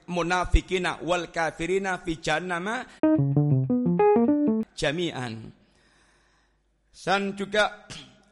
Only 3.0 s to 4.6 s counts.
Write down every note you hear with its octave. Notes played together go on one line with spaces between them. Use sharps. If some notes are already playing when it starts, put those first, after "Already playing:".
D#4
C#3
D3
C3
B3
F3
G#4
A#3
D4
A3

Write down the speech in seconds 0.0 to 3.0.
munafikina wal kafirina fi jannama